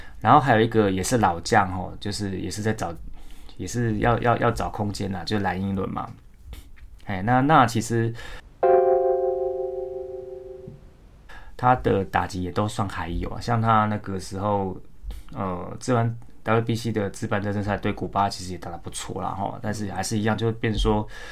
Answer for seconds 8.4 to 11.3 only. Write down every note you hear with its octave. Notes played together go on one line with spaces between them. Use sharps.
F#4 G4 C5 F5 G5